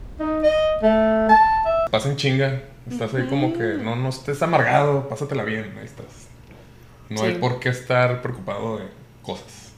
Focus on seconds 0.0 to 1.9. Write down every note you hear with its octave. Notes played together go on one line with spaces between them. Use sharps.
D#4
D#5
A3
A5
E5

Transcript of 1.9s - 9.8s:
pasa en chinga. Estás ahí como que no, no estés amargado, pásatela bien, ahí estás. No Sí. hay por qué estar preocupado de cosas.